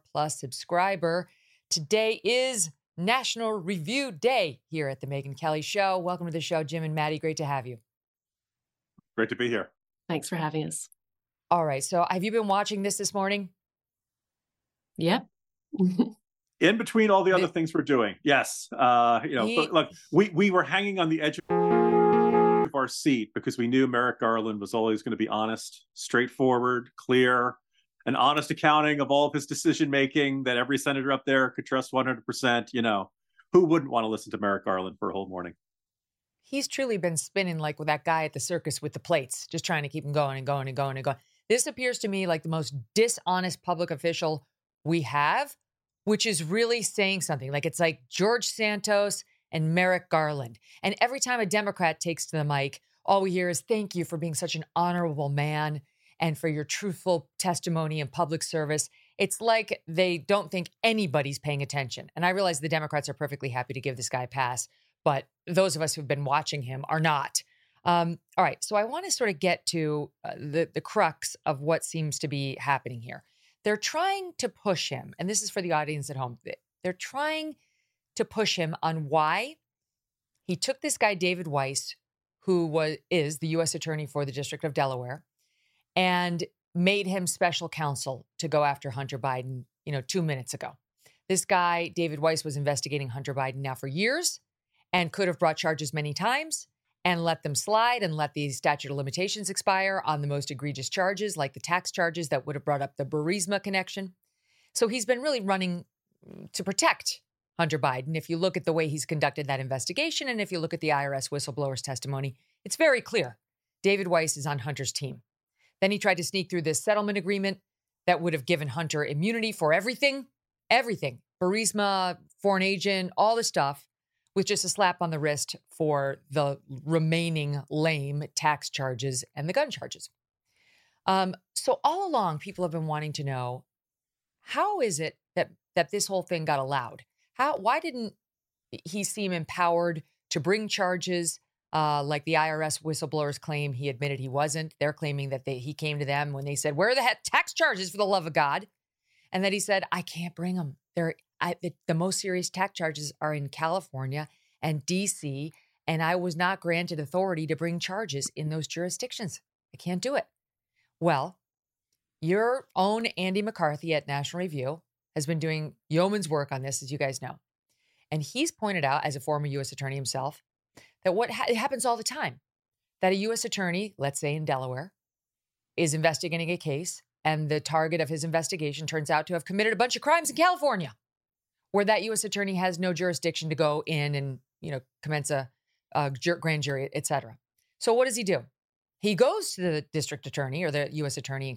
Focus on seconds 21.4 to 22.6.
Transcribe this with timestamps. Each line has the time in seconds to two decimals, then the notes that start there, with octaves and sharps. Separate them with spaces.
21.50 F3 G#4
21.71 A#3 F4
21.91 F3 G#4
22.13 A#3 F4
22.32 F3 G#4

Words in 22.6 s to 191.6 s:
of our seat because we knew Merrick Garland was always going to be honest, straightforward, clear, an honest accounting of all of his decision making that every senator up there could trust 100%. You know, who wouldn't want to listen to Merrick Garland for a whole morning? He's truly been spinning like with that guy at the circus with the plates, just trying to keep him going and going and going and going. This appears to me like the most dishonest public official we have, which is really saying something. Like it's like George Santos and Merrick Garland. And every time a Democrat takes to the mic, all we hear is thank you for being such an honorable man and for your truthful testimony and public service. It's like they don't think anybody's paying attention. And I realize the Democrats are perfectly happy to give this guy a pass, but those of us who've been watching him are not. Um, all right, so I want to sort of get to uh, the the crux of what seems to be happening here. They're trying to push him, and this is for the audience at home. They're trying to push him on why he took this guy David Weiss, who was is the U.S. Attorney for the District of Delaware, and made him special counsel to go after Hunter Biden. You know, two minutes ago, this guy David Weiss was investigating Hunter Biden now for years, and could have brought charges many times and let them slide and let the statute of limitations expire on the most egregious charges, like the tax charges that would have brought up the Burisma connection. So he's been really running to protect Hunter Biden. If you look at the way he's conducted that investigation, and if you look at the IRS whistleblower's testimony, it's very clear David Weiss is on Hunter's team. Then he tried to sneak through this settlement agreement that would have given Hunter immunity for everything, everything Burisma, foreign agent, all the stuff with just a slap on the wrist for the remaining lame tax charges and the gun charges. Um, so all along, people have been wanting to know how is it that that this whole thing got allowed? How why didn't he seem empowered to bring charges Uh, like the IRS whistleblowers claim he admitted he wasn't. They're claiming that they, he came to them when they said, Where are the tax charges for the love of God? And that he said, I can't bring them. They're, I, the, the most serious tax charges are in California and DC. And I was not granted authority to bring charges in those jurisdictions. I can't do it. Well, your own Andy McCarthy at National Review has been doing yeoman's work on this, as you guys know. And he's pointed out, as a former U.S. attorney himself, that what ha- happens all the time that a U.S. attorney, let's say in Delaware, is investigating a case, and the target of his investigation turns out to have committed a bunch of crimes in California, where that U.S. attorney has no jurisdiction to go in and you know commence a, a grand jury, etc. So what does he do? He goes to the district attorney or the U.S. attorney in